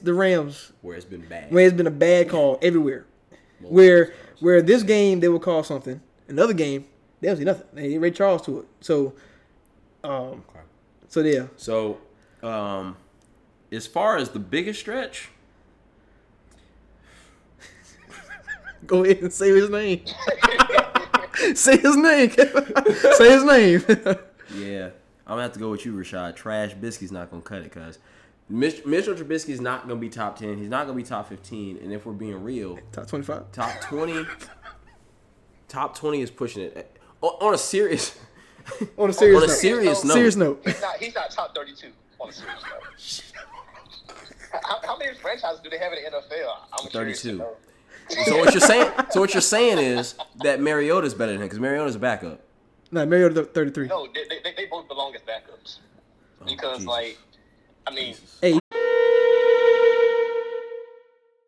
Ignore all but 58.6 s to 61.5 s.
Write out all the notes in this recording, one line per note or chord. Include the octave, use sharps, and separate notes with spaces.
A#4 B4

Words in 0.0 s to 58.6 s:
the Rams where it's been bad? where it's been a bad call everywhere. Multiple Where where this game they will call something, another game they don't see nothing. They Ray Charles to it. So, um, Okay. so yeah, So, um, as far as the biggest stretch, go ahead and say his name. say his name. say his name. Yeah, I'm gonna have to go with you, Rashad. Trash Biscuit's not gonna cut it, cause Mitch, Mitchell Trubisky's not gonna be top ten. He's not gonna be top fifteen. And if we're being real, Top twenty five. top twenty, top twenty is pushing it. On, on a serious, On a serious On a note. serious note. Serious note. He's not. He's not top thirty-two on a serious note. how, how many franchises do they have in the NFL? I'm curious 32. Know. So what you're saying? So what you're saying is that Mariota's better than him because Mariota's a backup. No, Mariota thirty three. No, they, they, they both belong as backups oh, because, Oh, Jesus. like, I mean, Hey, you